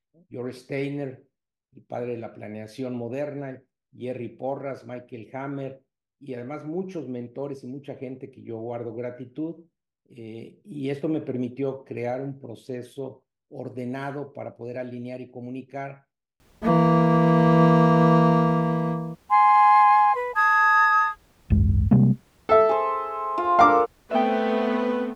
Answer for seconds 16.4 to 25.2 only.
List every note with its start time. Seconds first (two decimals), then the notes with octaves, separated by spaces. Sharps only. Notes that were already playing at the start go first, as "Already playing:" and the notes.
16.63 E3 A#3
19.29 G#5 C6
20.15 B4
20.34 A5 D#6 G#6
21.50 G#1 C#2 F#2 G#3
21.91 C3 G3 G#3 A#3
22.49 A4 E5
22.69 G#4 C5
23.38 F4
23.59 D4 A4 A#4 F5 D6
24.11 A3 B3 C4 B4 E5 G5